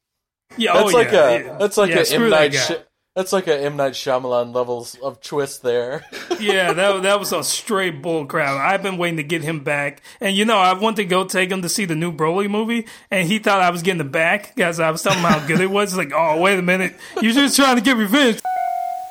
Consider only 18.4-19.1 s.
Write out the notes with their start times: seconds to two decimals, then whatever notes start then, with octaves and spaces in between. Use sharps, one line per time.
18.45 F#5
18.56 F5
18.68 F#5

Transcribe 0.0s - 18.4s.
Yeah, oh, That's oh, like yeah, a yeah. that's like yeah, a screw M that Night guy. Sh- That's like a M Night Shyamalan levels of twist there. yeah, that that was a straight bull crap. I've been waiting to get him back, and you know, I want to go take him to see the new Broly movie, and he thought I was getting the back because I was telling him how good it was. He's like, oh, wait a minute, you're just trying to get revenge.